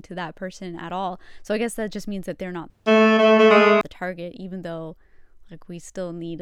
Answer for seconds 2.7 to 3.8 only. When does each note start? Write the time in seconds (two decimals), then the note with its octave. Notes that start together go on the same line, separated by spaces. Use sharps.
2.87 A3
3.19 A3
3.39 A3
3.50 G#3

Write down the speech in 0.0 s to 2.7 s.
to that person at all. So i guess that just means that they're not